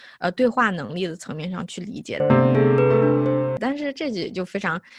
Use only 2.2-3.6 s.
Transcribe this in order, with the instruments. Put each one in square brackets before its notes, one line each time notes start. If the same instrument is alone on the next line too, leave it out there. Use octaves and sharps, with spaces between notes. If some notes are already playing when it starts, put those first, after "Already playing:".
Already playing: [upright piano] D3 D4 [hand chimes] C5
[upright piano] C3 C4 [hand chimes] B3
[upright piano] A3 [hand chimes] G#4
[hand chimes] B4
[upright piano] A3
[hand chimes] D4
C5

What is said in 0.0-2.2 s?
呃对话能力的层面上去理解。